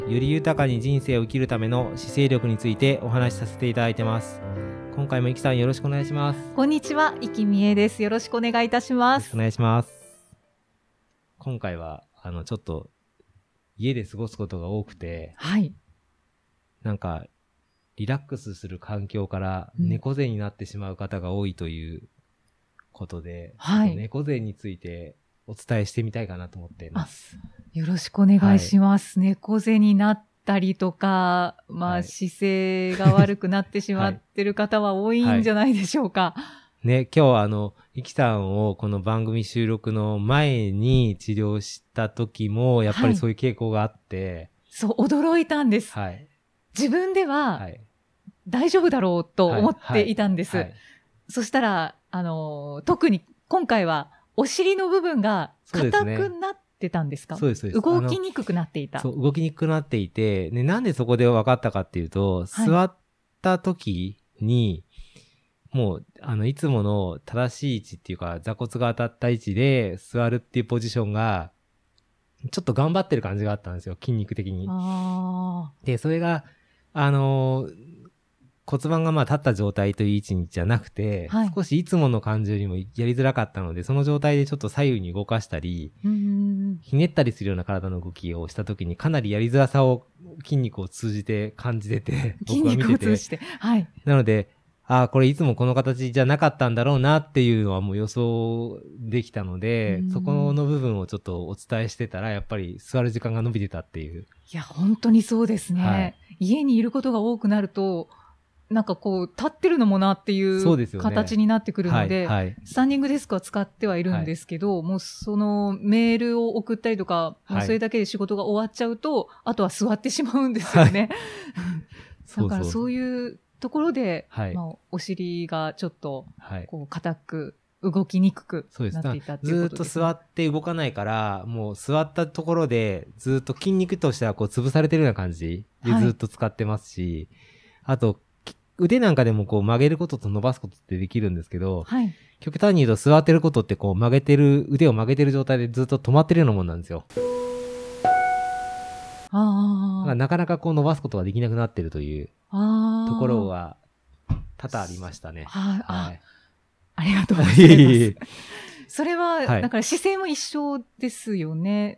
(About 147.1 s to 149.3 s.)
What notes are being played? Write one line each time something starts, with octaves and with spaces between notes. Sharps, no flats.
B4
F#5